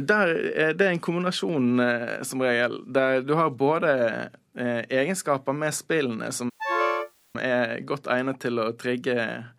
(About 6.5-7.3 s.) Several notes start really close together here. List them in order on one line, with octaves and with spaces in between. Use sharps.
A5 C#5 F4 A4 D5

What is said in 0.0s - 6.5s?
Der, det er en kombinasjon, eh, som regel, der du har både egenskaper med spillene som